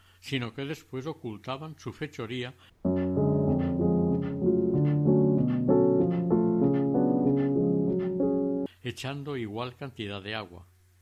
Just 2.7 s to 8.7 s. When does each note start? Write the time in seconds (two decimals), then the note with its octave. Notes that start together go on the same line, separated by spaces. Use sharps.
2.85 F#2
3.16 D3 G#3
3.47 F2
3.79 F3 G#3
4.11 C#3
4.41 F#3 A3 F4
4.74 D3
5.05 F#3 A3 C#4
5.37 B2
5.68 F#3 C#4 F#4 A4
6.00 F3
6.30 A3 F4 A4
6.61 C#3
6.94 F#3 B3 D4 F#4
7.25 C#3
7.56 F3 G#3
7.88 F#3
8.20 C#4 G#4